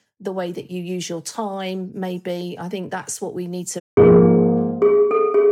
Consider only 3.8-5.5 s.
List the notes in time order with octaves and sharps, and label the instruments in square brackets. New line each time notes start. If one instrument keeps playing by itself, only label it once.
[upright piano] G#2 F3 A#3 D#4 [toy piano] G#4
[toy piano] G#4
A4
G#4